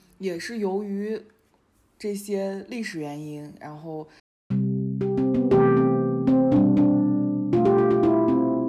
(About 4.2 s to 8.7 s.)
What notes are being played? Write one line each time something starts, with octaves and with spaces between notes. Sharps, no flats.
C3 G3
G4
C4
B3
C3 E3 A3 G4
C4
C4
B2 G3 D4
D4
B2 A3 F4
G4
F4
F4
E4
C4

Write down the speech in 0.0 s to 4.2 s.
也是由于。这些历史原因，然后